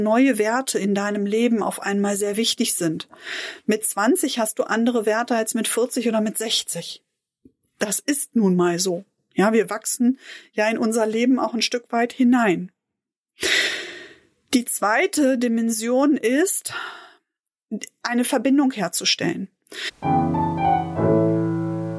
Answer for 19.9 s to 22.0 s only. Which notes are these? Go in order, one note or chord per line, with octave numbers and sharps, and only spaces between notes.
F#2 C#3 E3 B3 G5
A5
G5
F#5
A2 E3 A3 E5